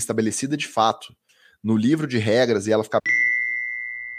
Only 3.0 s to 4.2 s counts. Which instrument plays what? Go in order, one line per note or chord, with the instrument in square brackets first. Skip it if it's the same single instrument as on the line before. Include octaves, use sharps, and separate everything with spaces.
[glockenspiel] B6 C7